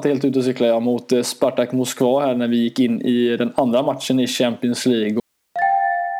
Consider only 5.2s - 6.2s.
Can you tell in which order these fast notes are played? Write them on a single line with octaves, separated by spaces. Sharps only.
F5 A6 G5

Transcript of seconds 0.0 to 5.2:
inte helt ute och cyklar jag mot Spartak Moskva här när vi gick in i den andra matchen i Champions League.